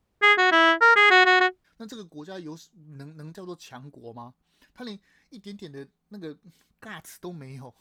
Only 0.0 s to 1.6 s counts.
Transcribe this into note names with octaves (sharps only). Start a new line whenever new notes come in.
G#4
F#4
E4
A#4
G#4
F#4
F#4
F#4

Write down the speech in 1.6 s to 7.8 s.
那这个国家有能能叫做强国吗？他连一点点的那个 guts 都没有。